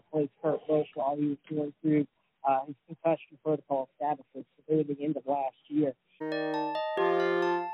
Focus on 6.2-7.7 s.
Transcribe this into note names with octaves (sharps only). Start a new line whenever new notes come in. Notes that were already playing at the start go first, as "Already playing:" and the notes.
Already playing: D#3 D#4
D5
A5
D#5
F3 F4 G4
F5
A5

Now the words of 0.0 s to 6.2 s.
replace Kurt Busch while he was going through uh, his concussion protocol statuses at the end of last year.